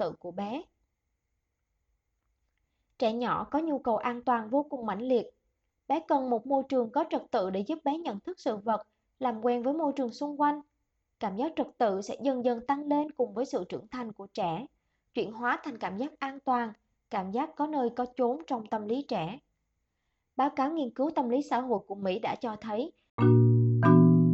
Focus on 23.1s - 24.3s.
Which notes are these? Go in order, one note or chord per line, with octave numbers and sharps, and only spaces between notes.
A#2 A#3 D4 F#4
E3 B3 D4 F#4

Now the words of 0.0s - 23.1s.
tự của bé. Trẻ nhỏ có nhu cầu an toàn vô cùng mãnh liệt. Bé cần một môi trường có trật tự để giúp bé nhận thức sự vật, làm quen với môi trường xung quanh. Cảm giác trật tự sẽ dần dần tăng lên cùng với sự trưởng thành của trẻ, chuyển hóa thành cảm giác an toàn, cảm giác có nơi có chốn trong tâm lý trẻ. Báo cáo nghiên cứu tâm lý xã hội của Mỹ đã cho thấy,